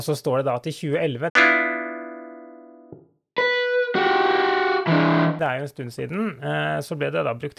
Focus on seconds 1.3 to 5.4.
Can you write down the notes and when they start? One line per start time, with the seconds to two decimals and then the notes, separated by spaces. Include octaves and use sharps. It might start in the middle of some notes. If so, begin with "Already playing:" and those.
1.35 B3 D4 E4 F4
3.38 B4
3.95 F#4 G4
4.87 E3 D4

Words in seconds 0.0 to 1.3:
så står det da at i 2011,